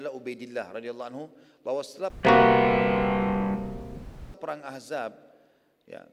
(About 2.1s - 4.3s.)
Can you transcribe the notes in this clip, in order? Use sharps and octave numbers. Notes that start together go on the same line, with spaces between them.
C3 G3 A#3 F#4 B4 F#5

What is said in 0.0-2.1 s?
adalah Ubaidillah radhiyallahu anhu bahwa setelah